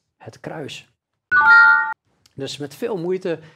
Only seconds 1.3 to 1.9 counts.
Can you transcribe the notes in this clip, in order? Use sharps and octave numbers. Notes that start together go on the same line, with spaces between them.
A5 D6 F6 F#6 A#6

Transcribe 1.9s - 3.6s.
Dus met veel moeite